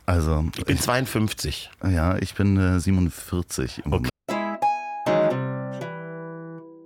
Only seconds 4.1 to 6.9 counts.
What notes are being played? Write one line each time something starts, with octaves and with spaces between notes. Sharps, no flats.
G#3 E4 E5
G#5
D#3 E3 F#3 G#3 C#4 D#4
C3 G3
E3